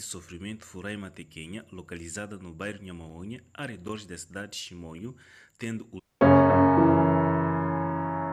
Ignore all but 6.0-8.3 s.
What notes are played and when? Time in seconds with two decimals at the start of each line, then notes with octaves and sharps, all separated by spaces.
6.21 F#2 C#3 C#4
6.49 F#2
6.77 E3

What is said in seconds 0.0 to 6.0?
sofrimento Furai Matequenha, localizada no bairro Nhamaonha, arredores da cidade de Chimoio, tendo o